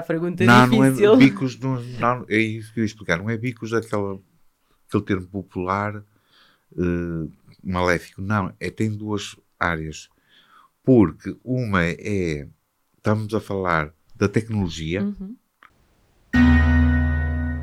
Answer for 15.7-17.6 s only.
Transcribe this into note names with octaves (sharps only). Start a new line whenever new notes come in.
D#2 C#3 B3 F#6 A#6